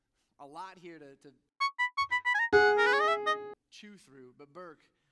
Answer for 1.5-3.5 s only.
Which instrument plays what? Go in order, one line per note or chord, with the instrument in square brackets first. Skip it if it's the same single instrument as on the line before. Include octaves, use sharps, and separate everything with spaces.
[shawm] C#6
B5
C#6
B5
B5
G#5
A#5
[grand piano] G#4 [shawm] F#5
[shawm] A#4
B4
C#5
D#5
E5
D#5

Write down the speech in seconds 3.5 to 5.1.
chew through, but Burke,